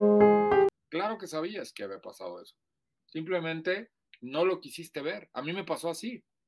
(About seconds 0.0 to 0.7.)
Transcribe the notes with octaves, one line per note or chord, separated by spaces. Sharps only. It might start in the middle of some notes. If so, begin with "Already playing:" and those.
Already playing: G#3 G#4 C5
G#4
G4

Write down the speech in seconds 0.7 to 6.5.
Claro que sabías que había pasado eso. Simplemente no lo quisiste ver. A mí me pasó así.